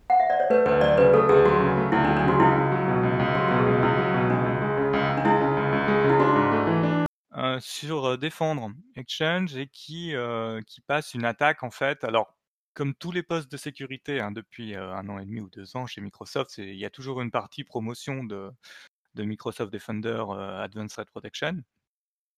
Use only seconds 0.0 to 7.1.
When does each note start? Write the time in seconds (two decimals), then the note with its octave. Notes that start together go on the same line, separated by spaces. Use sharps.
0.10 F#5
0.20 E5
0.30 D5
0.40 C#5
0.50 A3 B4
0.66 D2 B4
0.81 F#3 D5
0.98 C#3 B4
1.13 A3 A4
1.29 D2 G#4
1.45 F#3 F#4
1.60 C#3
1.77 A3
1.92 D2 E4
2.05 D4
2.09 F#3
2.17 D4
2.24 C#3 F#4
2.40 C#2 E4
2.56 C#2
2.72 F#3
2.88 B2
3.03 C#2
3.19 C#2
3.35 F#3 F#4
3.48 B2 F#4
3.59 G#4
3.66 C#2
3.83 C#2 E4
3.98 F#3
4.14 B2
4.30 C#2 D4
4.46 C#2
4.62 G#3
4.77 C#3
4.93 C#2
5.09 C#2
5.17 D4
5.25 G#3 E4
5.41 C#3
5.57 C#2
5.72 C#2
5.88 G#3
6.04 C#3
6.10 E4
6.20 D4 F#4
6.36 G#2
6.52 A3
6.67 E3
6.83 D4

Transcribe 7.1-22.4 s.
sur, défendre Exchange et qui, qui passe une attaque en fait alors, comme tous les postes de sécurité, hein, depuis, un an et demi ou deux ans chez Microsoft, il y a toujours une partie promotion de de Microsoft Defender, Advanced Threat Protection.